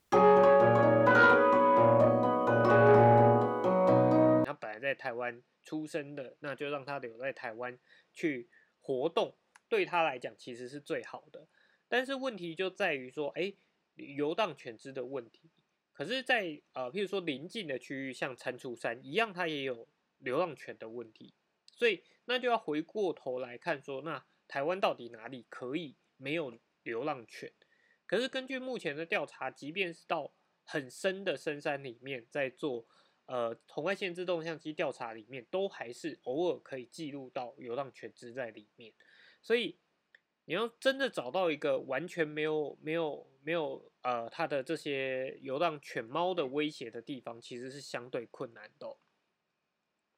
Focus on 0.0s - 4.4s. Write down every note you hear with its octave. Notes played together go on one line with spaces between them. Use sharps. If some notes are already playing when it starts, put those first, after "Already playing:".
F#3 G#4
F#3
C#5
A#2
C#5
D#4
B3 B4
A#4
B4
B3
B3 C#5
A#2
B3 D#5
B3
A#2 B4
F#4
A#2 G#4
G#4
A#2 F#4
B3
B3
F#3
B2 D#4
D#4